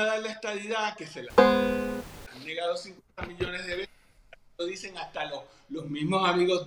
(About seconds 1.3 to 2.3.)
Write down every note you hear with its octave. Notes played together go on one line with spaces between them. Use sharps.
G#3 B3 C5